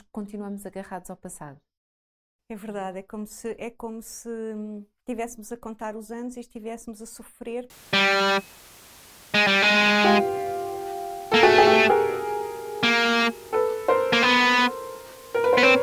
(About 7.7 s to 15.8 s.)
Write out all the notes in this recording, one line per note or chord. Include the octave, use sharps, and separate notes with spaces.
G3
G#3
G3
G#3
F4 G4
A#3 A4
A3 F#4 G#4
G#4
G4 A4
G#4 A#4
A#3
A4 B4
A#4 C5
A#3
B3
A#4
B4
C5
B3
C4 B4 C#5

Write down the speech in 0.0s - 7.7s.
continuamos agarrados ao passado. É verdade, é como se, é como se estivéssemos a contar os anos e estivéssemos a sofrer